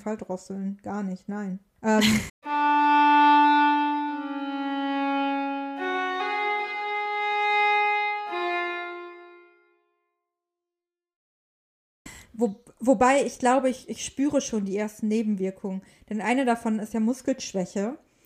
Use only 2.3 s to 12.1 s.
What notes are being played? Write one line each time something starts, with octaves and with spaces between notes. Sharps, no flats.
D4
C#4
F#4
G#4
G#4
F4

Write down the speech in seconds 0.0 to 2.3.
Fall drosseln. Gar nicht, nein. Ähm,